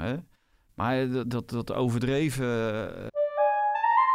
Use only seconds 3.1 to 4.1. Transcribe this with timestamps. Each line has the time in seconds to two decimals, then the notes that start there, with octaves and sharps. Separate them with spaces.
3.15 D5
3.38 G#5
3.75 A5
3.84 A#5
3.97 C6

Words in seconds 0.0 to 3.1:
Hè? Maar dat, dat, dat overdreven eh,